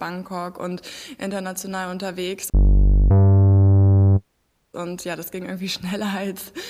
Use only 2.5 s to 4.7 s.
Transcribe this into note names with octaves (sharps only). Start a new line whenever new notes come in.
G1
G2